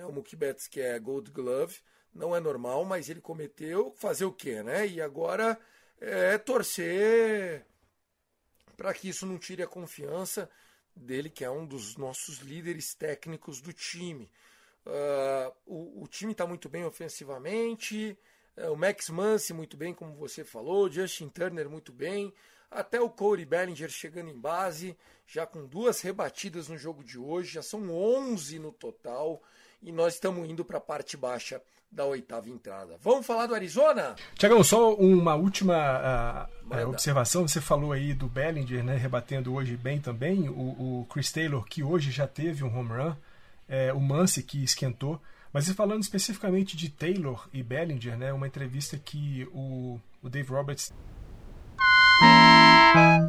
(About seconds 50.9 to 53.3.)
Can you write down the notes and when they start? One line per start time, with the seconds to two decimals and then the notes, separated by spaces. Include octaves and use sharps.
51.81 C6 F#6
52.21 E3 A#3 C#4 E4 A#5
52.94 E3 D#5 G#5